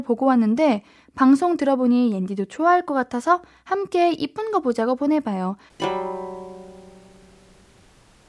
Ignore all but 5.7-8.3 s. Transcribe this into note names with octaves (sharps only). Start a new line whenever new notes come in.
F#3 G3 B5